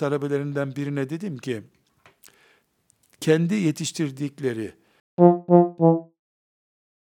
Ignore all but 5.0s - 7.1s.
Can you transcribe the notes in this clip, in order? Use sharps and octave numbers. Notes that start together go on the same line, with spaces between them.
F3
F3
E3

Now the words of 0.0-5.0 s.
talebelerinden birine dedim ki, kendi yetiştirdikleri